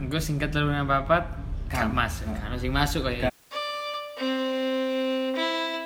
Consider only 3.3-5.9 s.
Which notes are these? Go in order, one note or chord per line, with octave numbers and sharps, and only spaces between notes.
D5
C4
E4